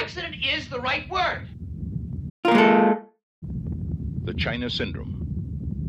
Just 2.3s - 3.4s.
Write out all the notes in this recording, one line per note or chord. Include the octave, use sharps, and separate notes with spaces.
G#3 A#3 F4 A4 A#4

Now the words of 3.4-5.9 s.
the China Syndrome.